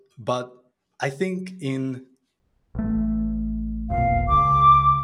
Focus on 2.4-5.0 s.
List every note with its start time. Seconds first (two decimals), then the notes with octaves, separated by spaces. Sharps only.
2.75 A1 A3
3.90 F1 B1 A#2 F5
4.28 C#2 C#3 D6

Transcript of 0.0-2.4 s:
but I think in